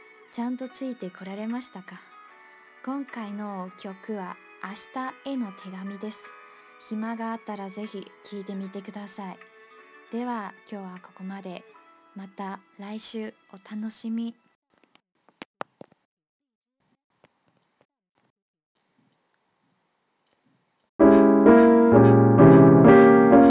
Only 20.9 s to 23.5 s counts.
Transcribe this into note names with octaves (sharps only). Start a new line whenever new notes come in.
G#3 C#4 E4 G4
A#3 E4 A#4
A#2 G#3 C#4 G4
C3 E3 G#3 C#4 G4
A#3 C#4 G4
A#3 C#4 F4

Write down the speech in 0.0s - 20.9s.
ちゃんとついてこられましたか？今回の曲は明日への手紙です。暇があったらぜひ聴いてみてください。では今日はここまで。また来週お楽しみ。